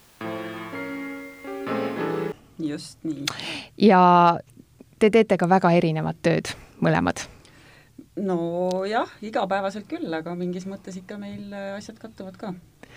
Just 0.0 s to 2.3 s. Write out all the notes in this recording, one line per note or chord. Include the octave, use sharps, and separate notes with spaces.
A2 F3
C#4 A#4 C7
C#4 G4
A#2 F3 G#3 A3 C4 C#4
E3 F#3 G3 D4 G#4 A4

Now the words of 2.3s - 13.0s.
just nii. ja te teete ka väga erinevat tööd, mõlemad nojah, igapäevaselt küll, aga mingis mõttes ikka meil äh, asjad kattuvad ka.